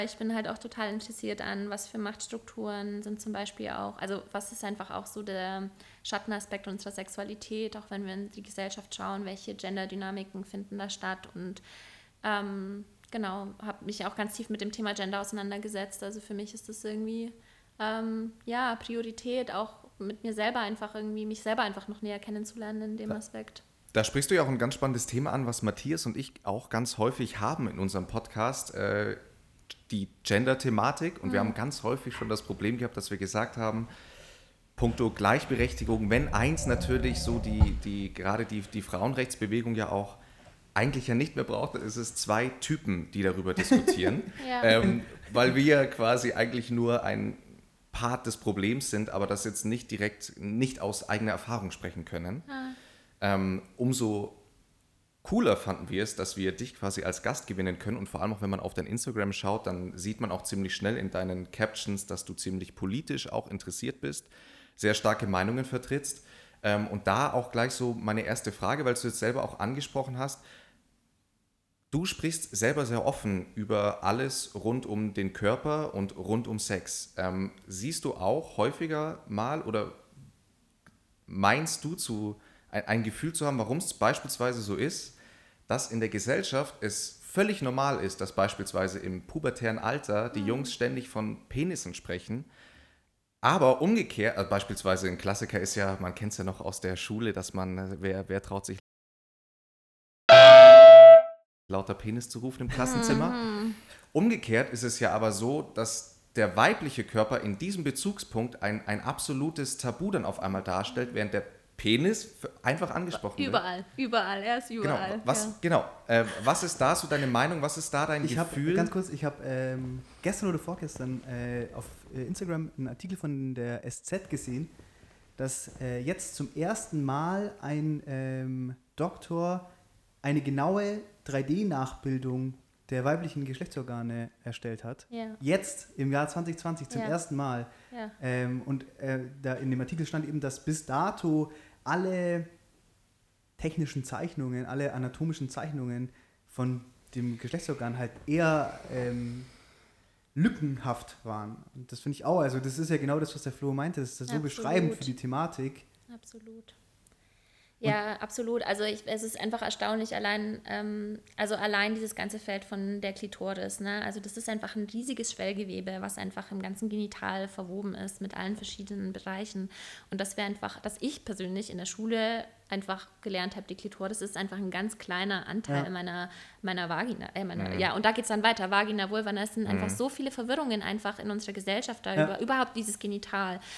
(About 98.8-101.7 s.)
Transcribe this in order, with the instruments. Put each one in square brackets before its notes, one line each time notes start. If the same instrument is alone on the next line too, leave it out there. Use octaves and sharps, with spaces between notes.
[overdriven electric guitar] E5 G5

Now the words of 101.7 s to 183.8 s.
lauter Penis zu rufen im Klassenzimmer? Umgekehrt ist es ja aber so, dass der weibliche Körper in diesem Bezugspunkt ein, ein absolutes Tabu dann auf einmal darstellt, während der Penis einfach angesprochen wird. Überall, überall, er ist Genau, überall. was, ja. genau. Äh, was ist da so deine Meinung? Was ist da dein Ich habe Gefühl? ganz kurz, ich habe ähm, gestern oder vorgestern äh, auf äh, Instagram einen Artikel von der SZ gesehen, dass äh, jetzt zum ersten Mal ein ähm, Doktor eine genaue 3D-Nachbildung der weiblichen Geschlechtsorgane erstellt hat. Ja. Jetzt im Jahr 2020 zum Ja. ersten Mal. Ja. Ähm, und äh, da in dem Artikel stand eben, dass bis dato alle technischen Zeichnungen, alle anatomischen Zeichnungen von dem Geschlechtsorgan halt eher ähm, lückenhaft waren. Und das finde ich auch, also das ist ja genau das, was der Flo meinte, das ist so Absolut. beschreibend für die Thematik. Absolut. Ja, absolut. Also ich, es ist einfach erstaunlich, allein, ähm, also allein dieses ganze Feld von der Klitoris. Ne? Also das ist einfach ein riesiges Schwellgewebe, was einfach im ganzen Genital verwoben ist mit allen verschiedenen Bereichen. Und das wäre einfach, dass ich persönlich in der Schule einfach gelernt habe, die Klitoris ist einfach ein ganz kleiner Anteil Ja. meiner, meiner Vagina. Äh, meiner, Ja, und da geht es dann weiter. Vagina, Vulva, es sind einfach so viele Verwirrungen einfach in unserer Gesellschaft Ja. darüber, überhaupt dieses Genital.